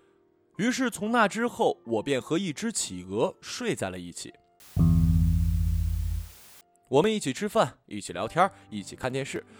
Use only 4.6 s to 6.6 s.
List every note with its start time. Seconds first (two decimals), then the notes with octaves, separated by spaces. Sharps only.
4.77 G1 E2